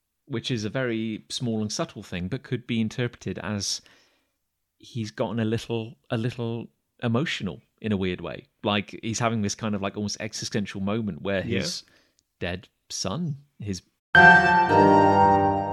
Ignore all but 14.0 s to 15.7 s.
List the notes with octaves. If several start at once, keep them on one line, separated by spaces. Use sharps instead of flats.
F3 F#3 G4 A5 G6
G2 D#3 A#5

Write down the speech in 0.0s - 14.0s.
which is a very small and subtle thing, but could be interpreted as he's gotten a little a little emotional in a weird way. Like he's having this kind of like almost existential moment where his dead son, his